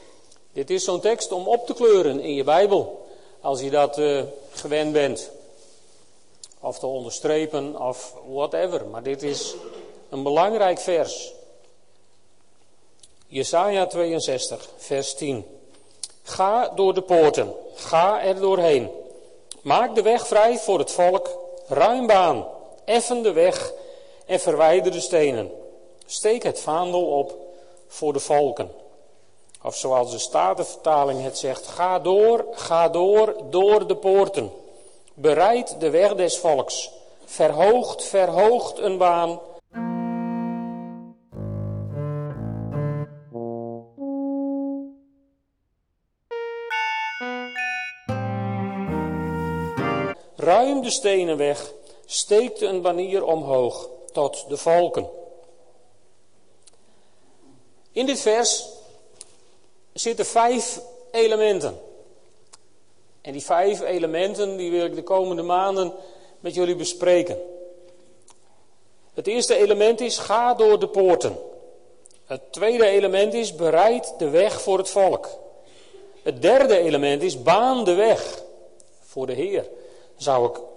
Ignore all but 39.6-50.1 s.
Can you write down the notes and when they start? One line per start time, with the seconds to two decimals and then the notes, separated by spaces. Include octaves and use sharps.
39.74 F3 A#3
41.33 G#1
41.94 D3
42.35 A1
42.72 D3
43.33 A#2
43.99 C#4
46.31 A#4
46.71 A5 F#6 C#7 F7
47.20 B3
47.56 F#5 A6 D#7
48.09 A2 G3 C4 C5
48.88 E2 D#4 A#4
49.77 F#2 C3 D#3 G#3 C#4 G4 D5 F5